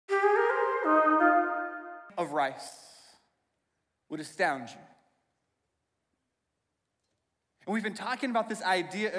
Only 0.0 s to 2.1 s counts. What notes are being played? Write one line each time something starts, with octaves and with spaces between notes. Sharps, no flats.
G4
G#4
A#4
C5
D#4
F4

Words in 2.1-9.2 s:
of rice would astound you. And we've been talking about this idea